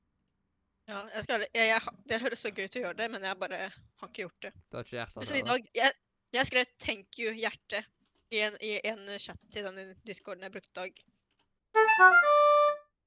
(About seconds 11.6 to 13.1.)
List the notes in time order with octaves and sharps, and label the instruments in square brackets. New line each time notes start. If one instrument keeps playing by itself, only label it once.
[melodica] A4
A5
F#4
F5
D5